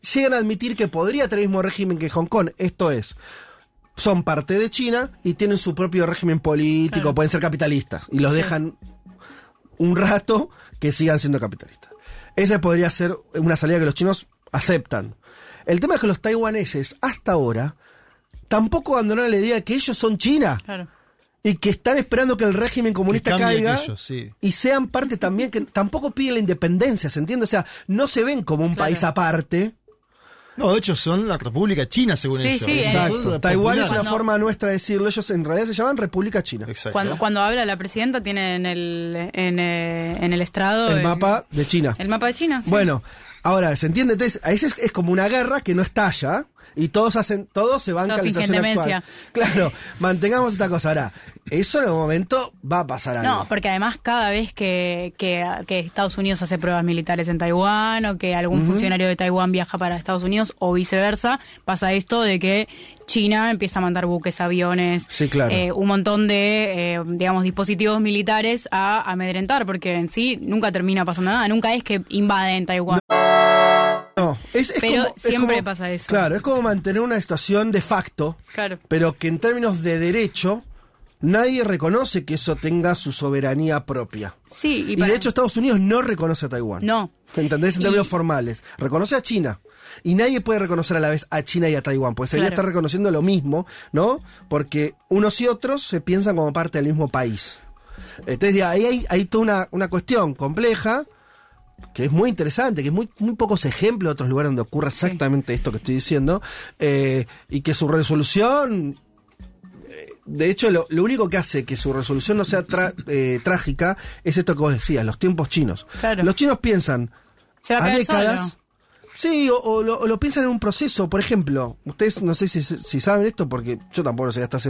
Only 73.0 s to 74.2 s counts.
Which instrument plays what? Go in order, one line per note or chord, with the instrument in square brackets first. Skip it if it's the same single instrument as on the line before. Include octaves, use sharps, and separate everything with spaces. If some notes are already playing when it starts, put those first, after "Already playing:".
[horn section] D3 F#3 C#5 E5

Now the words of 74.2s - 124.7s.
No, es, es pero como- es siempre como- pasa eso. Claro, es como mantener una situación de facto, Claro. pero que en términos de derecho, nadie reconoce que eso tenga su soberanía propia. Sí, y, de hecho Estados Unidos no reconoce a Taiwán. No. ¿Entendés? En Y- términos formales. Reconoce a China. Y nadie puede reconocer a la vez a China y a Taiwán, pues sería Claro. estar reconociendo lo mismo, ¿no? Porque unos y otros se piensan como parte del mismo país. Entonces, ahí hay, hay toda una, una cuestión compleja que es muy interesante, que es muy, muy pocos ejemplos de otros lugares donde ocurre exactamente esto que estoy diciendo, eh, y que su resolución, eh, de hecho, lo, lo único que hace que su resolución no sea eh, trágica es esto que vos decías, los tiempos chinos. Claro. Los chinos piensan a décadas, solo. Sí, o, lo, piensan en un proceso. Por ejemplo, ustedes no sé si, saben esto, porque yo tampoco lo sé hasta hace